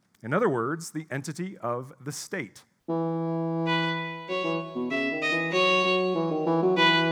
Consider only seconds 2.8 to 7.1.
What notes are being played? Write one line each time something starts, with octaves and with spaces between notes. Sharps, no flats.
E3
B4
F#3 C#5
E3
B2
C#3 E5
D#3
D#5
E3
F#3 C#5
F#3
E3
D#3
E3
F#3
E3 B4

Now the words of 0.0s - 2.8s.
In other words, the entity of the state.